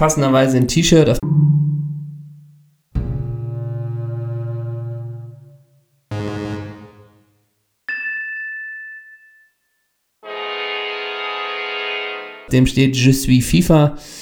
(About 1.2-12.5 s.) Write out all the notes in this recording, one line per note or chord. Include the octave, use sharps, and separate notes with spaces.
D3 E3 F3
A#2 C#3
G#2
A6 E7
F3 A3 B3 D#4 G#4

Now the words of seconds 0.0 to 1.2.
passenderweise ein T-Shirt, auf